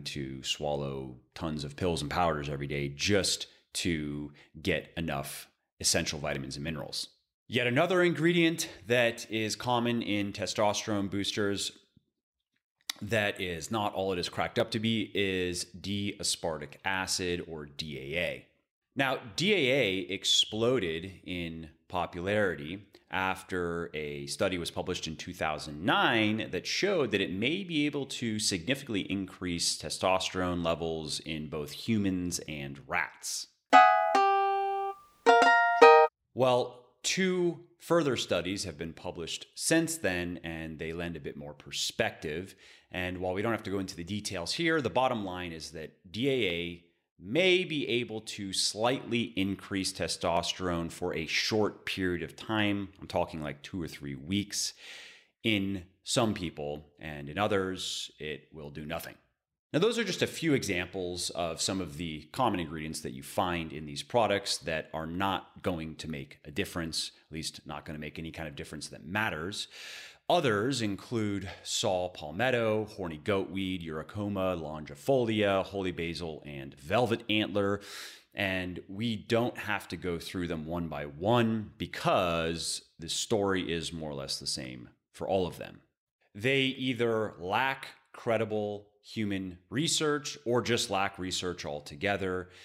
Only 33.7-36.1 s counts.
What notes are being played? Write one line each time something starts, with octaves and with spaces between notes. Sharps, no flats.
E5 F#5 G#5 D#6
G4
A#4 F5
F5 A#5
A#4 D#5 G5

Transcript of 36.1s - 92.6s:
Well, Two further studies have been published since then, and they lend a bit more perspective. And while we don't have to go into the details here, the bottom line is that DAA may be able to slightly increase testosterone for a short period of time. I'm talking like two or three weeks in some people, and in others, it will do nothing. Now, those are just a few examples of some of the common ingredients that you find in these products that are not going to make a difference, at least not going to make any kind of difference that matters. Others include saw palmetto, horny goatweed, eurycoma, longifolia, holy basil, and velvet antler. And we don't have to go through them one by one because the story is more or less the same for all of them. They either lack credible human research or just lack research altogether